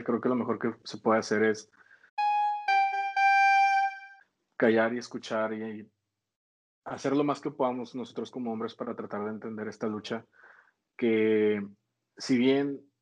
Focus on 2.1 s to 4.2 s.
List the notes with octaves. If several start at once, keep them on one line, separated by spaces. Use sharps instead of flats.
G#5
G5
G5
G5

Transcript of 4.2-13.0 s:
callar y escuchar y, hacer lo más que podamos nosotros como hombres para tratar de entender esta lucha, que si bien